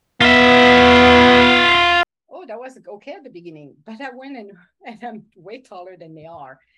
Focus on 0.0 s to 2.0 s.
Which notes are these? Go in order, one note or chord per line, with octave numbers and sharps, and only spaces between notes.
B3 F4 E5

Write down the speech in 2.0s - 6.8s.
oh, that was okay at the beginning, but I went and, and I'm way taller than they are.